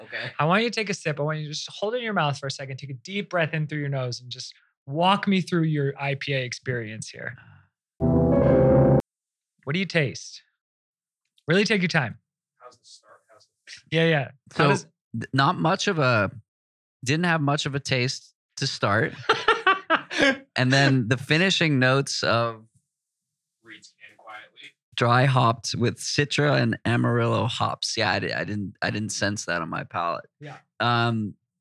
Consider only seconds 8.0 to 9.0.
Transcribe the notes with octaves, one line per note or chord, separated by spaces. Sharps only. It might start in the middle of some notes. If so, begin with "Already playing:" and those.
Already playing: E2 C3 E3 E5
C3 E3
C#2 C#5
C5
C3 E3 C#5
C#2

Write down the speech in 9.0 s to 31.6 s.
What do you taste? Really take your time. How's the start? How's the Yeah, yeah. How So does- not much of a didn't have much of a taste to start, and then the finishing notes of reads can quietly? Dry hopped with Citra and Amarillo hops. Yeah, I, I didn't I didn't sense that on my palate. Yeah. Um.